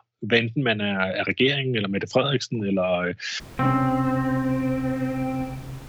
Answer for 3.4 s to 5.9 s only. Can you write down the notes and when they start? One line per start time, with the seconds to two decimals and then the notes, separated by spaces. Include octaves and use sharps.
3.59 C3 C4 C#4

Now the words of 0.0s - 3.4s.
Hvad enten man er, er regeringen, eller Mette Frederiksen, eller øh,